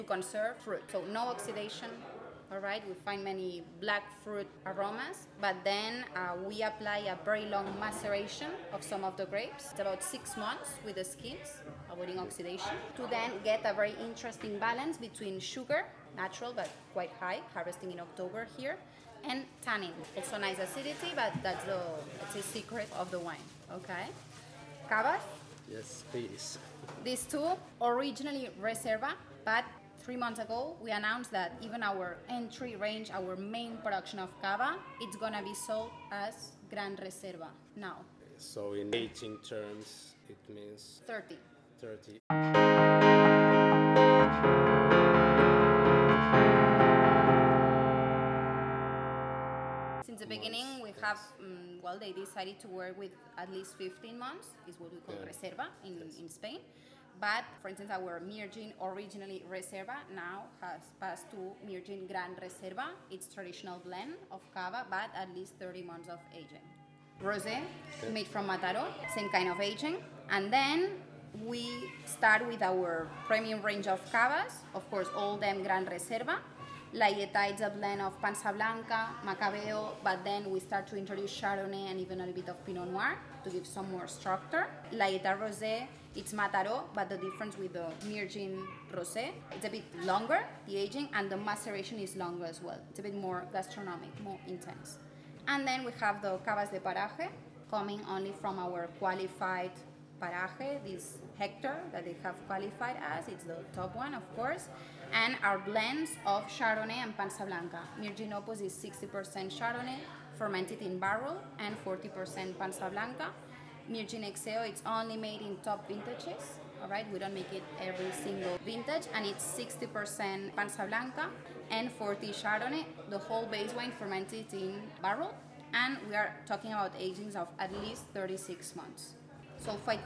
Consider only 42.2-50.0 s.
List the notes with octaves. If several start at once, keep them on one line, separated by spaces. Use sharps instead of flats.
D#3
G#3 C4 D#4
D#3
G#3 C4 D#4
D#3
G#3 C4 D#4
D#3
G#3 C4 D#4
D2
C#3 F3
D2
C#3 F3
D2
C#3 F3
D2
C#3 F3
D2
C3 F3 G#3
D2
C3 F3 G#3
D2
C3 F3